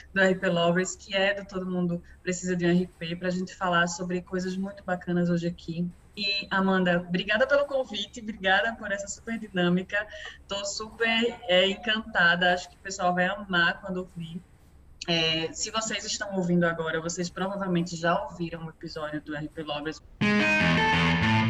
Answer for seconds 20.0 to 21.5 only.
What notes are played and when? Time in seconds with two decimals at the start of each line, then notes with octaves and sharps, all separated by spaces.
20.22 G#3
20.41 D#4
20.60 E2
20.78 A4
20.93 E2
21.22 A2